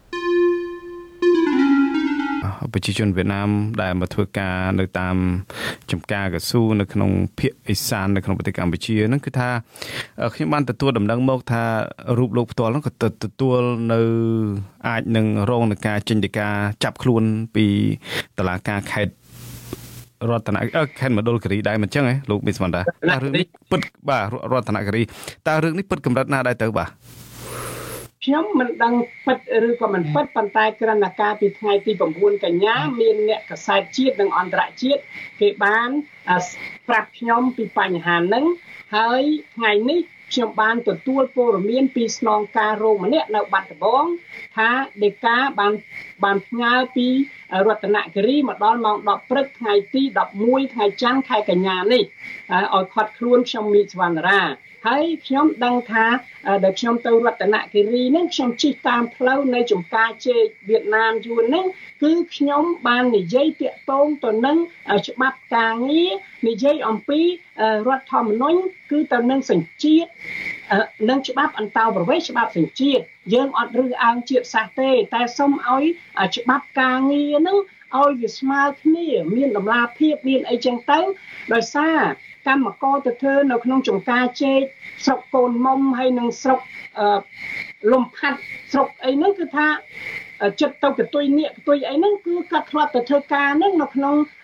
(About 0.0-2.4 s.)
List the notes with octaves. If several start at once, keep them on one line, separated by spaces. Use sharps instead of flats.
F4
F4
E4
D4
C4
C#4
D#4
D4
C#4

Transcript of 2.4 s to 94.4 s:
ប្រជាជនវៀតណាមដែលមកធ្វើការនៅតាមចំការកស៊ូនៅក្នុងភូមិអេសាននៅក្នុងប្រទេសកម្ពុជាហ្នឹងគឺថាខ្ញុំបានទទួលដំណឹងមកថារូបលោកផ្ទាល់ហ្នឹងក៏ទទួលនៅអាចនឹងរងនឹងការចេញដីកាចាប់ខ្លួនពីតឡាការខេត្តរតនខេត្តមណ្ឌលគិរីដែរមិនចឹងហ៎លោកមីស្មានតាតើរឿងនេះពិតបាទរតនគិរីតើរឿងនេះពិតកម្រិតណាដែរទៅបាទខ្ញុំមិនដឹង ពិតឬក៏មិនពិតប៉ុន្តែក្រណការពីថ្ងៃទី9កញ្ញាមានអ្នកកសែតជាតិនិងអន្តរជាតិ គេបានប្រាប់ខ្ញុំពីបញ្ហាហ្នឹងហើយថ្ងៃនេះខ្ញុំបានទទួលព័ត៌មានពីស្នងការរោងម្នាក់នៅបាត់ដំបងថាដេកាបានបានផ្ញើពី រតនគិរីមកដល់ម៉ោង10ព្រឹកថ្ងៃទី 11ថ្ងៃច័ន្ទខែកញ្ញានេះ ឲ្យខាត់ខ្លួនខ្ញុំមីសវណ្ណរាហើយខ្ញុំដឹងថាដែលខ្ញុំទៅរតនគិរីហ្នឹងខ្ញុំជិះតាមផ្លូវនៃចំការជេកវៀតណាមយួនហ្នឹងគឺខ្ញុំបាននិយាយតាក់ទងទៅនឹងច្បាប់ការងារនិយាយអំពីរដ្ឋធម្មនុញ្ញគឺទៅនឹងសញ្ជាតិនឹងច្បាប់អន្តោប្រវេសន៍ច្បាប់សញ្ជាតិយើងអត់រើសអើងជាតិសាសន៍ទេ តែសូមឲ្យច្បាប់ការងារហ្នឹងឲ្យវាស្មើគ្នា មានតម្លាភាពមានអីចឹងទៅដោយសារកម្មករទៅធ្វើនៅក្នុងចំការជែកស្រុកកូនមុំហើយនិងស្រុកលំផាត់ស្រុកអីហ្នឹងគឺថាចិត្តទៅកតុយនេះកតុយអីហ្នឹងគឺគាត់ធ្លាប់ទៅធ្វើការហ្នឹងនៅក្នុង